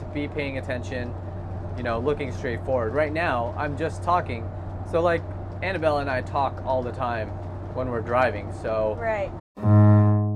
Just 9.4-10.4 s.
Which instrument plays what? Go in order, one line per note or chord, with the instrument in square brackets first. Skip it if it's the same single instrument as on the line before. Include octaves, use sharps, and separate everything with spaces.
[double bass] G#2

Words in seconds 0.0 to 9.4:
be paying attention, you know, looking straight forward. Right now, I'm just talking. So like Annabelle and I talk all the time when we're driving. So Right.